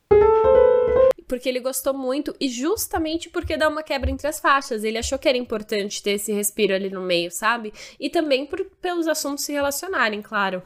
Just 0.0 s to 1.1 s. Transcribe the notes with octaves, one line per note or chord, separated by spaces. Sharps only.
G#4
A4
C5
B4
B4
C5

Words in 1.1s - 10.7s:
porque ele gostou muito e justamente porque dá uma quebra entre as faixas. Ele achou que era importante ter esse respiro ali no meio, sabe? E também por, pelos assuntos se relacionarem, claro.